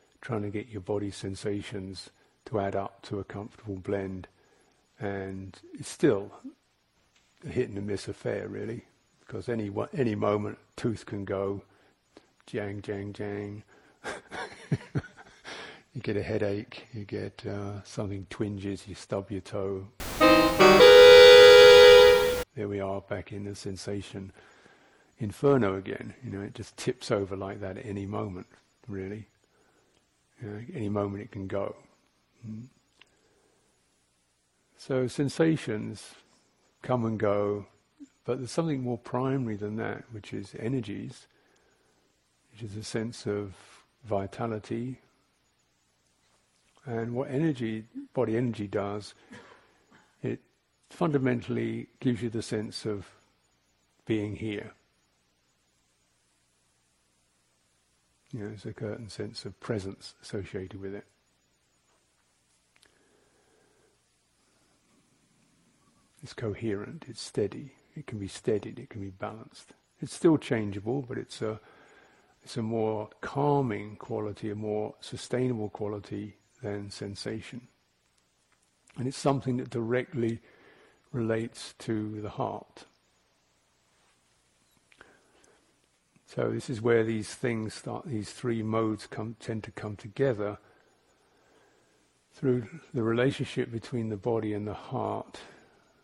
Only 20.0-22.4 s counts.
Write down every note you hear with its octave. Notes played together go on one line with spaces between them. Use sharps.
E3 C4 D#4 C5
D#3 F#3 G3 F#4
G#4 A#4 B4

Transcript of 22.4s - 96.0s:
There we are back in the sensation inferno again. You know, it just tips over like that at any moment, really. You know, any moment it can go. Mm. So sensations come and go, but there's something more primary than that, which is energies, which is a sense of vitality, and what energy, body energy does, it fundamentally gives you the sense of being here. You know, there's a certain sense of presence associated with it. It's coherent, it's steady, it can be steadied, it can be balanced. It's still changeable, but it's a, it's a more calming quality, a more sustainable quality than sensation. And it's something that directly relates to the heart. So this is where these things start, these three modes come, tend to come together through the relationship between the body and the heart.